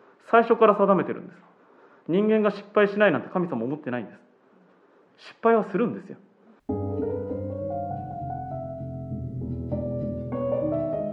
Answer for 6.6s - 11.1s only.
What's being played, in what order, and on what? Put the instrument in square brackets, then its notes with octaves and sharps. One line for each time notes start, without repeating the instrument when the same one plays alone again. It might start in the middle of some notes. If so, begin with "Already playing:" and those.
[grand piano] G2 G#4
A4
G2 A#4
B4
G2 C5
C#5
D#3
F5
F1 F#5
F5
F1
F#5
F1 E5
F1
E1
E2
E1 D5
E1
B3 C#5
D5
D#3
E5
G#3 D#5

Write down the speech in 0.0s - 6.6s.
最初から定めてるんです。人間が失敗しないなんて神様思ってないんです。失敗はするんですよ。